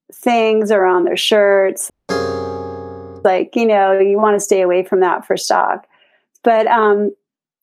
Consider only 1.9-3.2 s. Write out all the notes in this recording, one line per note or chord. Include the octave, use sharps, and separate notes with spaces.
F#2 C3 G#4 F5 G#5 C6